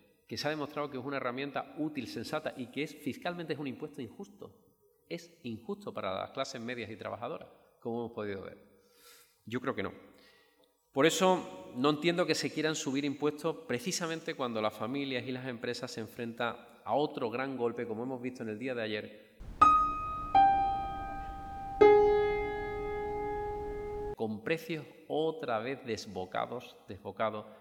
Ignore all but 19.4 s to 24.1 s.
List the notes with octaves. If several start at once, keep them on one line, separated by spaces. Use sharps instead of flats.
D#6
G5
G#4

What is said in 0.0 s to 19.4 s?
que se ha demostrado que es una herramienta útil, sensata y que es fiscalmente es un impuesto injusto? Es injusto para las clases medias y trabajadoras, como hemos podido ver. Yo creo que no. Por eso no entiendo que se quieran subir impuestos precisamente cuando las familias y las empresas se enfrentan a otro gran golpe, como hemos visto en el día de ayer,